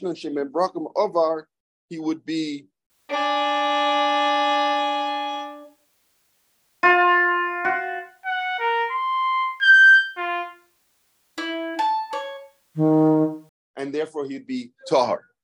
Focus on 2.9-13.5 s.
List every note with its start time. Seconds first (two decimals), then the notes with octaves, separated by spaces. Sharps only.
3.10 D4 G#5
6.83 F4
7.65 F#4
8.25 F#5
8.60 A#4
8.91 C6
9.62 G6
10.17 F4
11.38 E4
11.79 A5
12.13 C#5
12.76 D#3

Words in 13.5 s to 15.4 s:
and therefore he'd be tahar.